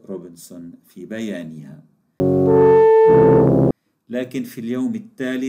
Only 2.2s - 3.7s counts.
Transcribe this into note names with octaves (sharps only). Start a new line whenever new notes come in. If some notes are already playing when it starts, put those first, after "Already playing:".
Already playing: F#2 C#3 F#3
A4
C#2 C3 E3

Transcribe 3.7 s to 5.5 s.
لكن في اليوم التالي